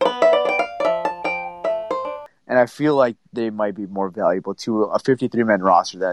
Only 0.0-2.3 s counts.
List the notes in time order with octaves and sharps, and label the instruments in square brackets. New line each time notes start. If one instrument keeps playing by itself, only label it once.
[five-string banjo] C5
B3 B4
E5
D5
D4
G5
F5
D5
F3 E5
A5
F3 G5
A3 E5
C5
D4